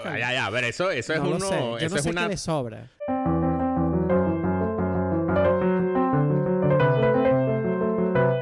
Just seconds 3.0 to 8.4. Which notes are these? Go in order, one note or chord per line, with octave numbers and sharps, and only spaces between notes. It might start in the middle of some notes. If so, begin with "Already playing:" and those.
Already playing: D5
C4
E2
C4
C4
E2
F#3
F#2 C5
E3
F#2
A3
F#2
F#2
E3
F#2
D5
F#3 C5
F#3
F#3
C4
D3
F#3
F#3
D3 D5
C5
C3 B4
A3
B4
C4
C5
C3
A3
F#3
A3
F#3
C3 B4